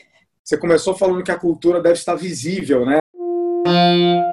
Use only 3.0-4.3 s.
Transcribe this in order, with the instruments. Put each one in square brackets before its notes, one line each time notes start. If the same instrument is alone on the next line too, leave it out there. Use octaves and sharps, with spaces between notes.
[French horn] F4
[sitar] F3